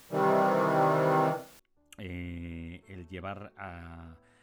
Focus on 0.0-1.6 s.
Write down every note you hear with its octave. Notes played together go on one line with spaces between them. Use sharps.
C3 D#3 E3 G3